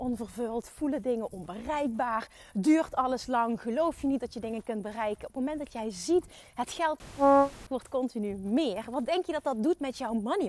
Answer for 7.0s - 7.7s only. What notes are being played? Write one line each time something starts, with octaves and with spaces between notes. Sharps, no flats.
C#4